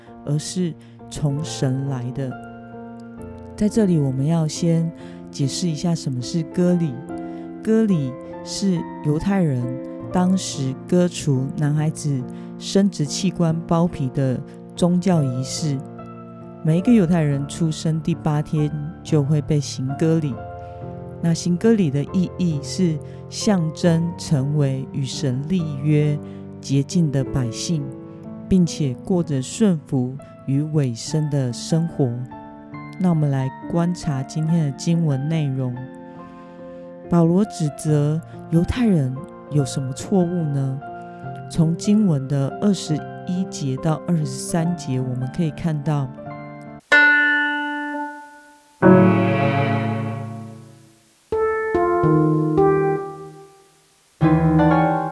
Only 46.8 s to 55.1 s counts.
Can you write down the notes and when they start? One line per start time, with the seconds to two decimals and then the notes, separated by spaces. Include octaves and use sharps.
46.92 D4
48.82 A2 C#3 F#3 A3 E4
51.32 A4
51.75 F4
52.03 D#3
52.58 G4
54.21 D#2 E3 D#4 E4 B4 C6
54.58 D5 F#5 A5 C6
54.70 G4 C#5 G#5 C6 C#6 F6